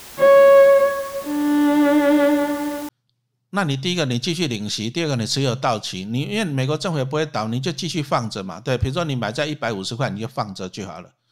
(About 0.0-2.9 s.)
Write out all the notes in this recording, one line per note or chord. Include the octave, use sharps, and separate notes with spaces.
C#5
D4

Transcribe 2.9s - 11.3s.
那你第一个你继续领息，第二个你持有到期，你因为美国政府也不会倒，你就继续放着嘛。对，比如说你买在一百五十块，你就放着就好了，